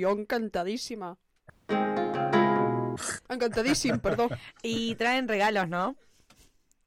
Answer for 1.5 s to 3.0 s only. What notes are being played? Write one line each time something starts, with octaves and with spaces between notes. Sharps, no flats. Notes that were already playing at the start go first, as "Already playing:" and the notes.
D#3 G#3 C4
F4
C#3 C4
G#3 E4 F4 A#4
B2